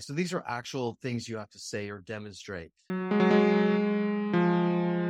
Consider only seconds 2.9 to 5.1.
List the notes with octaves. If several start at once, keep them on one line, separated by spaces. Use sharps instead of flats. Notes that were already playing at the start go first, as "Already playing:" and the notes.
Already playing: F#3
G#3
F#3
G#3
F3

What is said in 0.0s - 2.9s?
So these are actual things you have to say or demonstrate.